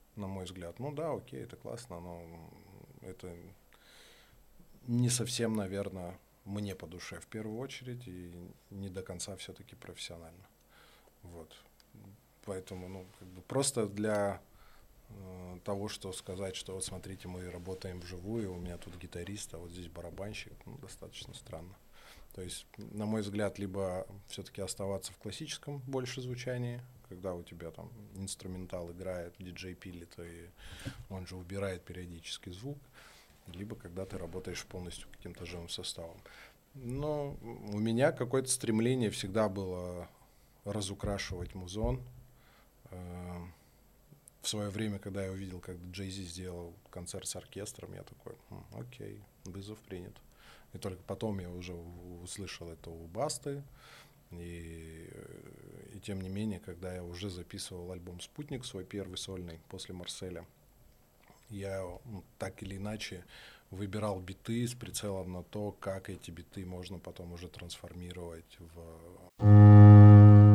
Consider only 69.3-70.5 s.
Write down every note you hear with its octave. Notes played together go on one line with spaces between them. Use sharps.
G#2